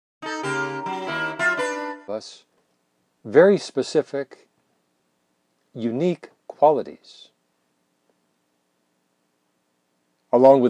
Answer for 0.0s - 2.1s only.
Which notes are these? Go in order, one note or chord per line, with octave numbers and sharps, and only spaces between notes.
D#4 A4
C#3 A#3 G4
F#3
D#2 A#3 E4
F#3 F4 E5
D4 B4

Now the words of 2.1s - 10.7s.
us very specific, unique qualities. Along with